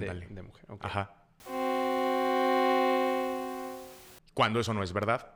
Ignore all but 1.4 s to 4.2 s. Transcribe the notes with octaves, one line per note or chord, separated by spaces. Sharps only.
C4 F#4